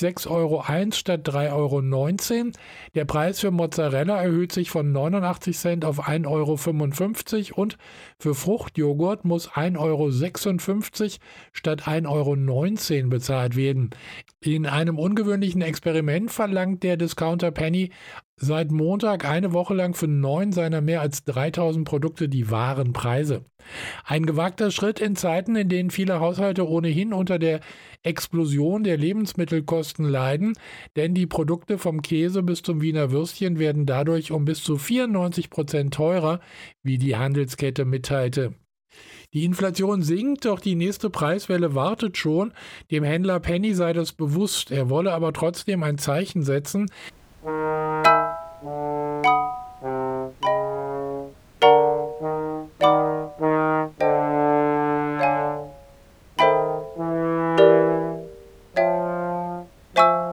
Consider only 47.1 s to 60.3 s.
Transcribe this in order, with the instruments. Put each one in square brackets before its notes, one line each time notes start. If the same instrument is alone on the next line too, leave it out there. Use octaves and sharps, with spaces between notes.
[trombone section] D#3
[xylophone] E5 G#5 B5 E6 G6
[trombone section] D3
[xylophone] F#5 B5 D#6
[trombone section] C3
[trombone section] C#3 [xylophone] D#5 G5 B5
[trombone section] D3 [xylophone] A#4 D5 F#5 A#5 C#6
[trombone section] D#3
[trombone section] D#3 [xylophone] D5 F#5 B5 D6
[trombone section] D#3
[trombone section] D3 [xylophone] C5 D#5 G5
[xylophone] C#5 F5 G#5
[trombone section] D#3 [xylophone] A4 C5 E5 G5 B5
[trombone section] E3
[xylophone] G4 A#4 D5
[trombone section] F3 [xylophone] C#5 E5 G5
[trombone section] F3 [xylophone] C5 E5 G#5 C#6 E6